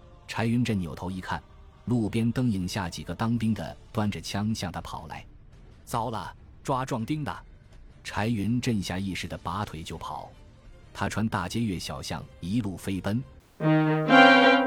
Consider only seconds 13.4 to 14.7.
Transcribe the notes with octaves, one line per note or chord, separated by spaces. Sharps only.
D#3
C4 C#4 B4 F5 G5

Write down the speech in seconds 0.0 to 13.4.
柴云振扭头一看，路边灯影下几个当兵的端着枪向他跑来。糟了，抓壮丁的！柴云振下意识的拔腿就跑。他穿大街越小巷，一路飞奔，